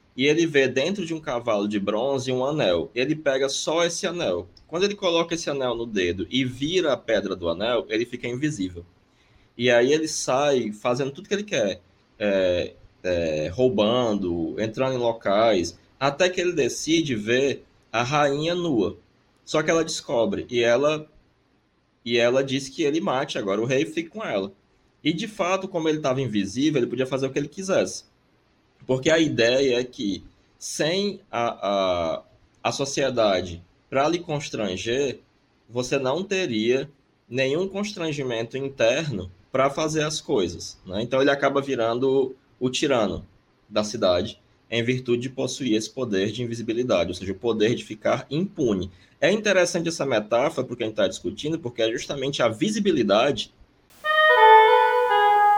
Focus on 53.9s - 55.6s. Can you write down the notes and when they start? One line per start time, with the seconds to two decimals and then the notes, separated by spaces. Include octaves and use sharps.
54.05 D#5
54.29 B4
54.37 A4
54.68 B4
55.10 G#4
55.30 G#4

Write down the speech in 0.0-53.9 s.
e ele vê dentro de um cavalo de bronze um anel. Ele pega só esse anel. Quando ele coloca esse anel no dedo e vira a pedra do anel, ele fica invisível. E aí ele sai fazendo tudo que ele quer, é, é, roubando, entrando em locais, até que ele decide ver a rainha nua. Só que ela descobre e ela e ela diz que ele mate agora o rei fica com ela. E de fato, como ele estava invisível, ele podia fazer o que ele quisesse. Porque a ideia é que, sem a, a, a sociedade para lhe constranger, você não teria nenhum constrangimento interno para fazer as coisas. Né? Então ele acaba virando o tirano da cidade em virtude de possuir esse poder de invisibilidade, ou seja, o poder de ficar impune. É interessante essa metáfora porque a gente está discutindo, porque é justamente a visibilidade